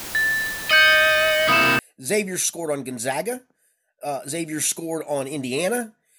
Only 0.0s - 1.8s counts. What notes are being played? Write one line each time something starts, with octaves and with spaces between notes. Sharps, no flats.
A6
D#5 G6 C#7 F#7
C3 A#3 E4 D#6 E7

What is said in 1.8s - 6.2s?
Xavier scored on Gonzaga. Uh, Xavier scored on Indiana